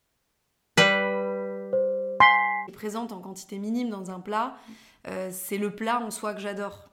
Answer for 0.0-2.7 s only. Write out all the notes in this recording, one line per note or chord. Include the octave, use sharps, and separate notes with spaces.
G3 B4
C5
G#5 C6 B6 C7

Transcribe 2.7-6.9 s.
est présente en quantité minime dans un plat. Euh, c'est le plat en soi que j'adore.